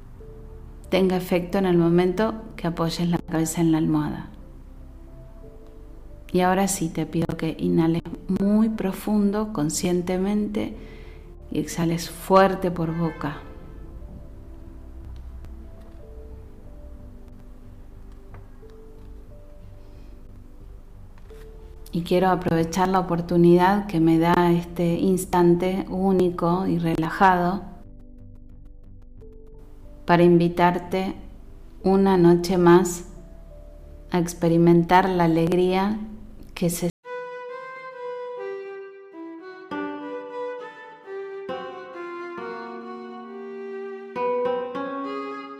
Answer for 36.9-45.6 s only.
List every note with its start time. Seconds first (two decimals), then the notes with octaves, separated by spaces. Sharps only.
37.05 B4
37.50 C5
37.94 B4
38.38 G4
39.13 E4
39.42 F#4
39.71 D4 G4
40.01 B4
40.31 B4
40.61 A4
41.04 G4
41.49 C4 F#4
41.94 F4
42.37 A#3 F#4
42.82 F#4
43.26 G4
44.16 B3
44.45 C4
44.75 C#4
45.04 G#4